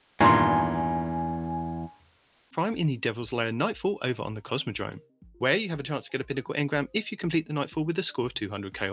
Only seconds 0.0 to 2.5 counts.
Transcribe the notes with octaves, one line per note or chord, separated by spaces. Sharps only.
E2 G2 A#2 D#3 G#5 A#5 C6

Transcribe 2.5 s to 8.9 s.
Prime in the Devil's Lair Nightfall over on the Cosmodrome, where you have a chance to get a Pinnacle Engram if you complete the Nightfall with a score of 200k